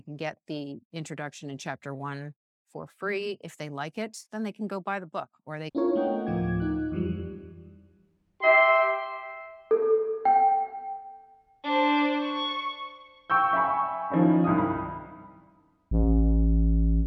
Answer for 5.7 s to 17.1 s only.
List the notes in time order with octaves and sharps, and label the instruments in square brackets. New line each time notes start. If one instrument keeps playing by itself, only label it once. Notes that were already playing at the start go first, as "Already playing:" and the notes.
[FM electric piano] C#4 D4 E4 F4 A#4 C#5
A3 B3 A#4 D#5 F#5 G5
D2 A2 F3 F4 D6 G#6
D#4 F#6
F2 E3 F3 G3
[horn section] G4 E5 C6
[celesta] A4
G5
[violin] D4 C5
C#6
[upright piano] G5 C#6 E6 G6
E5 G5 G#5 B5 C#6
D#3 F3 C#4 D#4 E4
C2 G2 D#3 D#6
B5
[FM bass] A1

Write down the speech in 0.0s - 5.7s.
can get the introduction in chapter one for free. Mm-hmm. If they like it, then they can go buy the book or they